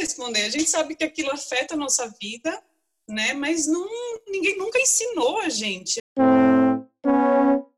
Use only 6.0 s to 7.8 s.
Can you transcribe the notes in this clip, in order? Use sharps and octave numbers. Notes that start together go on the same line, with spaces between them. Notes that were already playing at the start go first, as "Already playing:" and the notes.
A2 C4
B3 C#4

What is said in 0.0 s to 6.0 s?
responder. A gente sabe que aquilo afeta a nossa vida, né? Mas não, ninguém nunca ensinou a gente